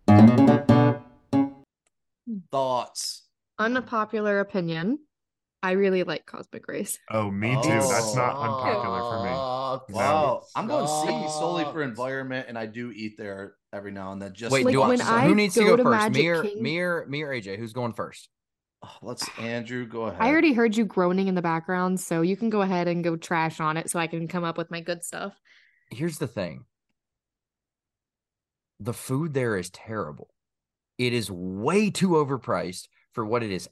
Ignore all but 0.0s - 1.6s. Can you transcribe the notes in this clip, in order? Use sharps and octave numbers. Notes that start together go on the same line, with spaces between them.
G#2
A2
B2
C#3
B2 D3
B2 D3
C#3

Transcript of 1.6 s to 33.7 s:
Thoughts? Unpopular opinion. I really like Cosmic Rays. Oh, me too. That's not Oh. unpopular for me. Uh, No. Wow. I'm going C Stop. solely for environment, and I do eat there every now and then. Just Wait, Like, do I, when I who needs to go go to first? Magic Me or, King- me or me or AJ? Who's going first? Oh, let's Andrew go ahead. I already heard you groaning in the background, so you can go ahead and go trash on it so I can come up with my good stuff. Here's the thing. The food there is terrible. It is way too overpriced for what it is.